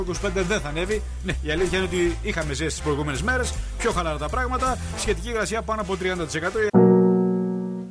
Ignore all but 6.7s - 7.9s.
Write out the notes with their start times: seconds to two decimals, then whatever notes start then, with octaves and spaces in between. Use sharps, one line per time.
6.73 B2 F#3 A#3